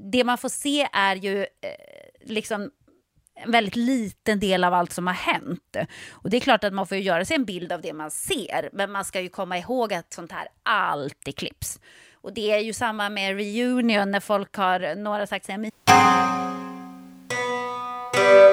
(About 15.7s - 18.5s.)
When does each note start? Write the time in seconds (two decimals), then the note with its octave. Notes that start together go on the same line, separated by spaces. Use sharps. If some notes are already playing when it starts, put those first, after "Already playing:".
15.87 F#3 C4 G#4
17.30 B3
18.14 G3 B3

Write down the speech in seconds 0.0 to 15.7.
det man får se är ju eh, liksom en väldigt liten del av allt som har hänt. Och det är klart att man får göra sig en bild av det man ser, men man ska ju komma ihåg att sånt här alltid klipps. Och det är ju samma med reunion när folk har, några sagt så här, men